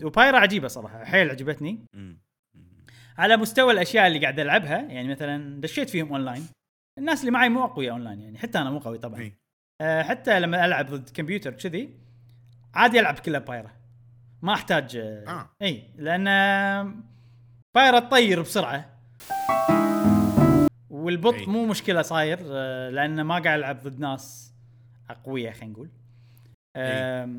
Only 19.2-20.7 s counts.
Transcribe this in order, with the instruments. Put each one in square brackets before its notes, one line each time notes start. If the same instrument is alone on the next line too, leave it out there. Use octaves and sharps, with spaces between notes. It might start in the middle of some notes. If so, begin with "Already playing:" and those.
[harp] G5
[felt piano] E5 C#6
[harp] G#3 D#4 E4
[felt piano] E2 G#2
[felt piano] C2 F#2 B2 [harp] D3 E4